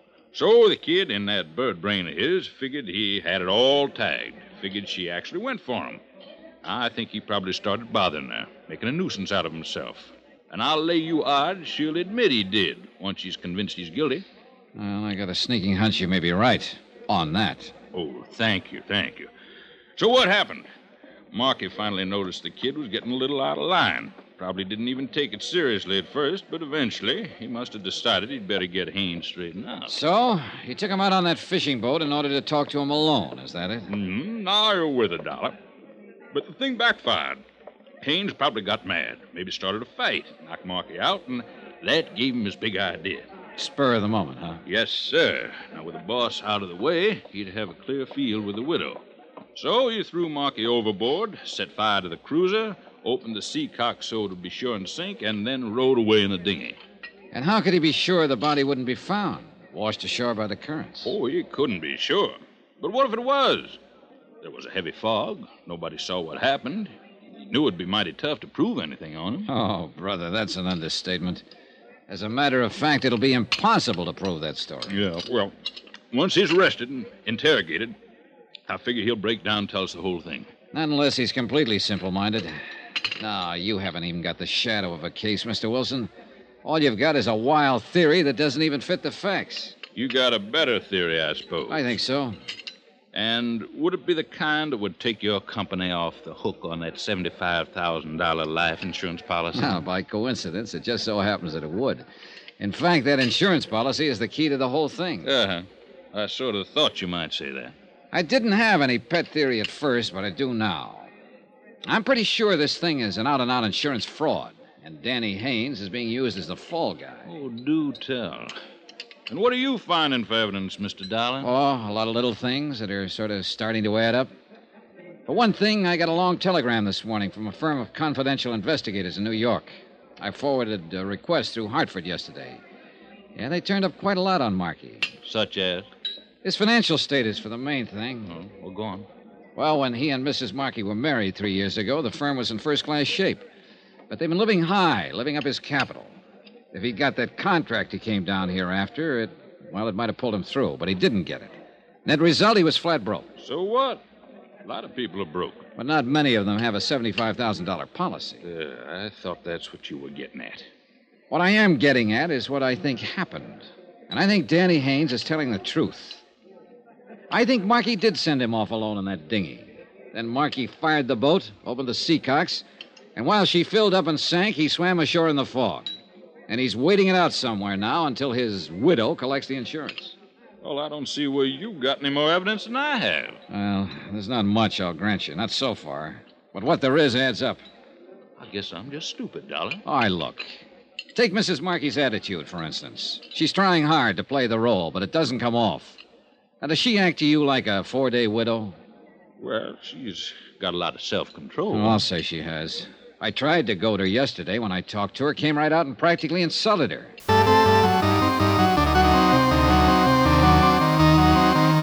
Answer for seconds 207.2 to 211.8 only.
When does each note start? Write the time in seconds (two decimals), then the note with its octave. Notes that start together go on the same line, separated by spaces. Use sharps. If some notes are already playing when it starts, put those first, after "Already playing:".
207.29 G2 A3 A4
207.46 A3 C4 A4
207.65 G2
207.83 F#3
208.02 G2 D#4
208.22 C4
208.40 G2 D#4
208.59 F#3
208.77 D2 D4
208.86 D#4
208.95 F#3 F#4
209.04 D#4
209.14 C4
209.32 C3
209.51 D2 D#4
209.69 F#3
209.88 C4
210.07 C3
210.25 D#2 D4
210.43 F#3
210.63 C4
210.81 D#3
210.99 D#2 D#4
211.18 F#3
211.36 C4
211.55 D#3